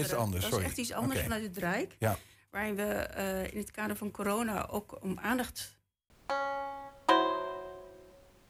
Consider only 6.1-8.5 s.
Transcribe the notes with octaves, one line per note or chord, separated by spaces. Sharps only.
C#4
F#3 E4 C5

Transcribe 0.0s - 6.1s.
iets anders? Dat Sorry. is echt iets anders okay. vanuit het Rijk. Ja. Waarin we in het kader van corona ook om aandacht